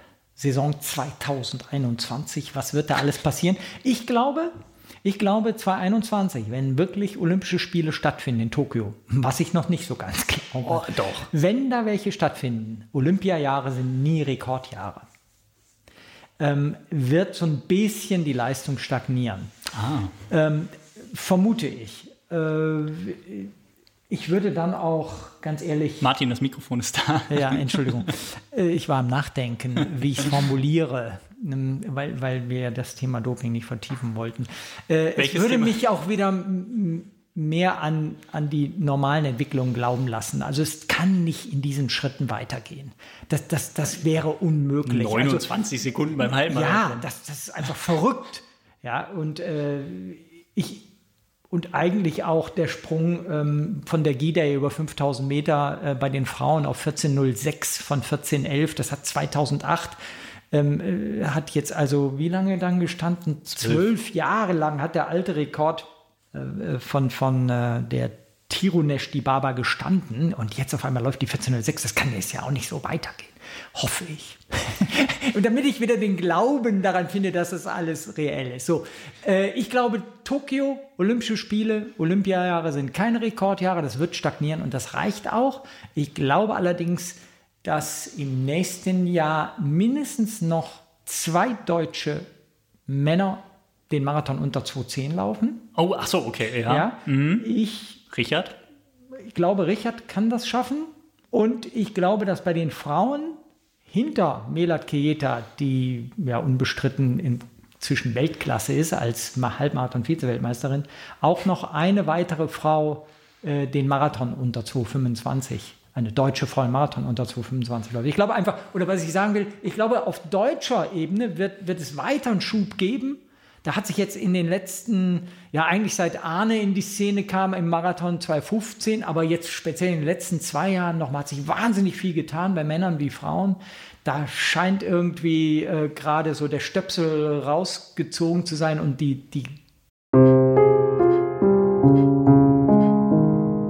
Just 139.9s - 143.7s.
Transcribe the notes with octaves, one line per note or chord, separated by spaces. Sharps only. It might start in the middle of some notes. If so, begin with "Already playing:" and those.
C3
G#4
F4
G3
C#3
C#3
G#3
D#3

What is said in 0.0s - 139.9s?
Saison 2021. Was wird da alles passieren? Ich glaube, ich glaube 2021, wenn wirklich Olympische Spiele stattfinden in Tokio, was ich noch nicht so ganz glaube. Oh, doch. Wenn da welche stattfinden, Olympiajahre sind nie Rekordjahre, ähm, wird so ein bisschen die Leistung stagnieren. Ähm, vermute ich. Äh, ich würde dann auch, ganz ehrlich, Martin, das Mikrofon ist da. ja, Entschuldigung. Äh, Ich war am Nachdenken, wie ich es formuliere, ähm, weil, weil wir das Thema Doping nicht vertiefen wollten. Äh, Es Welches würde Thema? mich auch wieder mehr an, an die normalen Entwicklungen glauben lassen. Also es kann nicht in diesen Schritten weitergehen. Das, das, das wäre unmöglich. Also, 29 Sekunden beim Halbmarathon. ja, das, das ist einfach verrückt. Ja, und äh, ich und eigentlich auch der Sprung ähm, von der GIDA über 5000 Meter äh, bei den Frauen auf 14.06 von 14.11, das hat 2008 ähm, äh, hat jetzt also wie lange dann gestanden? Zwölf Jahre lang hat der alte Rekord äh, von, von äh, der Tirunesh Dibaba gestanden und jetzt auf einmal läuft die 1406. Das kann jetzt ja auch nicht so weitergehen. Hoffe ich. und damit ich wieder den Glauben daran finde, dass das alles reell ist. So, äh, ich glaube, Tokio, Olympische Spiele, Olympiajahre sind keine Rekordjahre. Das wird stagnieren und das reicht auch. Ich glaube allerdings, dass im nächsten Jahr mindestens noch zwei deutsche Männer den Marathon unter 210 laufen. Oh, ach so, okay, ja. Ja, ich, Richard? ich glaube, Richard kann das schaffen. Und ich glaube, dass bei den Frauen hinter Melat Kejeta, die ja unbestritten in, zwischen Weltklasse ist als Ma- Halbmarathon-Vize-Weltmeisterin, auch noch eine weitere Frau äh, den Marathon unter 225, eine deutsche Frau im Marathon unter 225 läuft. Ich glaube einfach, oder was ich sagen will, ich glaube, auf deutscher Ebene wird, wird es weiter einen Schub geben. Da hat sich jetzt in den letzten, ja eigentlich seit Arne in die Szene kam im Marathon 2015, aber jetzt speziell in den letzten zwei Jahren nochmal hat sich wahnsinnig viel getan bei Männern wie Frauen. Da scheint irgendwie äh, gerade so der Stöpsel rausgezogen zu sein und die, die